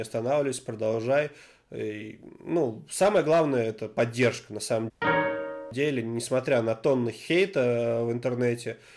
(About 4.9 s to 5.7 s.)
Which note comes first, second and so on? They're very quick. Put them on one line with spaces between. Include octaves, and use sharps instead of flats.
A#4 D#4 C#5